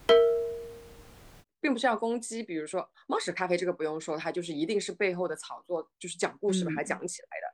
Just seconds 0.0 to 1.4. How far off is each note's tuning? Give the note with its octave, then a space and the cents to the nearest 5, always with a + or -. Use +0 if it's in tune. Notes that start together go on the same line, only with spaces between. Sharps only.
A#4 +0 E5 +0 E6 +0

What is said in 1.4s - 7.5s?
并不是要攻击，比如说猫屎咖啡这个不用说，它就是一定是背后的炒作，就是讲故事把它讲起来的。